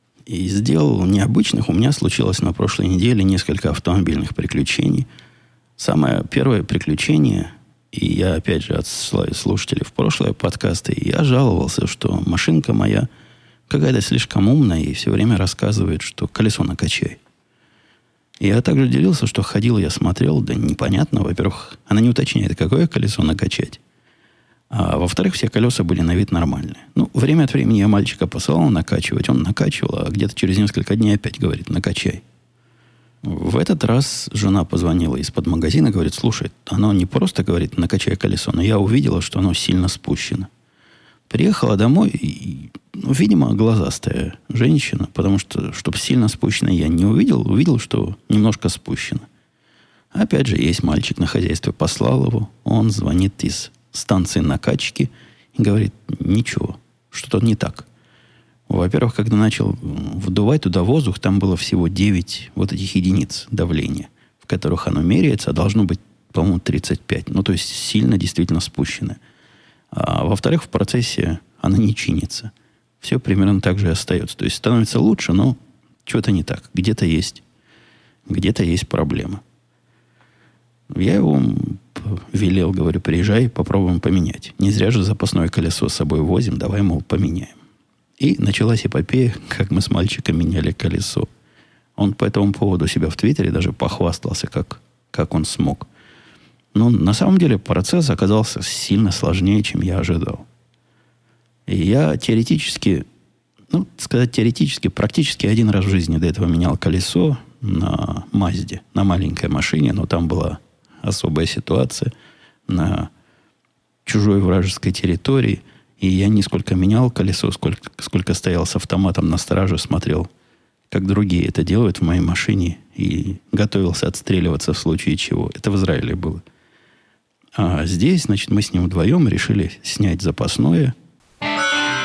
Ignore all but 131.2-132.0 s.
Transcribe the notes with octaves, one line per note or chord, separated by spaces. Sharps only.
G#3 D4 E5
C#5 D#6 E6 F#6
G3 C4 D4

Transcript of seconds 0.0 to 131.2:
И сделал необычных. У меня случилось на прошлой неделе несколько автомобильных приключений– Самое первое приключение, и я опять же отсылаю слушателей в прошлые подкасты, я жаловался, что машинка моя какая-то слишком умная и все время рассказывает, что колесо накачай. Я также делился, что ходил, я смотрел, да непонятно. Во-первых, она не уточняет, какое колесо накачать. А во-вторых, все колеса были на вид нормальные. Ну, время от времени я мальчика посылал накачивать, он накачивал, а где-то через несколько дней опять говорит, накачай. В этот раз жена позвонила из-под магазина, говорит, слушай, оно не просто говорит, накачай колесо, но я увидела, что оно сильно спущено. Приехала домой, и, ну, видимо, глазастая женщина, потому что, чтобы сильно спущено я не увидел, увидел, что немножко спущено. Опять же, есть мальчик на хозяйстве, послал его, он звонит из станции накачки и говорит, ничего, что-то не так. Во-первых, когда начал вдувать туда воздух, там было всего 9 вот этих единиц давления, в которых оно меряется, а должно быть, по-моему, 35. Ну, то есть сильно действительно спущено. А во-вторых, в процессе оно не чинится. Все примерно так же и остается. То есть становится лучше, но что-то не так. Где-то есть, где-то есть проблема. Я его велел, говорю, приезжай, попробуем поменять. Не зря же запасное колесо с собой возим, давай, мол, поменяем. И началась эпопея, как мы с мальчиком меняли колесо. Он по этому поводу себя в Твиттере даже похвастался, как, как он смог. Но на самом деле процесс оказался сильно сложнее, чем я ожидал. И я теоретически, ну, сказать теоретически, практически один раз в жизни до этого менял колесо на Мазде, на маленькой машине, но там была особая ситуация на чужой вражеской территории– и я не сколько менял колесо, сколько, сколько стоял с автоматом на страже, смотрел, как другие это делают в моей машине, и готовился отстреливаться в случае чего. Это в Израиле было. А здесь, значит, мы с ним вдвоем решили снять запасное,